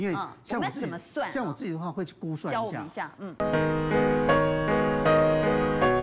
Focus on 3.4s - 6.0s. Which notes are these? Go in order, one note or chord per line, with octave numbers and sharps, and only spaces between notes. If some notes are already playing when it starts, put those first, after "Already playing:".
Already playing: D#3 G#3 B3 D#5
D#3
G#3 B3
D#3 C#5
G#3 B3
D#3 D#5
G#3 B3
B2 C#5